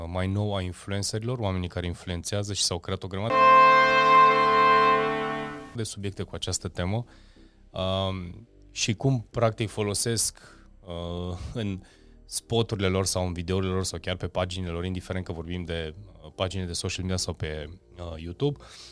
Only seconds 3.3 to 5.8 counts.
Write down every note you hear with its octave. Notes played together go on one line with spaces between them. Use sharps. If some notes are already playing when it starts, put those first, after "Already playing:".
Already playing: D3 A3 C4 C5
C5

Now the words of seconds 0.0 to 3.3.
mai nouă a influencerilor, oamenii care influențează și s-au creat o grămadă